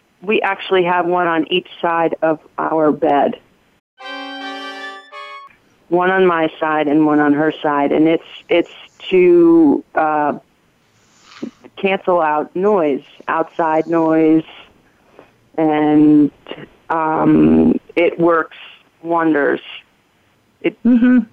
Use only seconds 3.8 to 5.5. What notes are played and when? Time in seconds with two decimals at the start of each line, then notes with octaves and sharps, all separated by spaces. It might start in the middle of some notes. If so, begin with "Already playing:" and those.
4.00 C#4 G4 C5 G5
4.41 A3 G4 D5
4.79 A6
5.12 G#4 D5 C#6